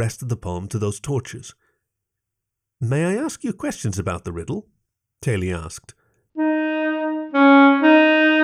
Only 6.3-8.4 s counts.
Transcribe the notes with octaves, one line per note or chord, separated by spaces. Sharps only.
D#4
C#4
D#4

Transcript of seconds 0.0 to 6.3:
rest of the poem to those torches. May I ask you questions about the riddle? Taily asked.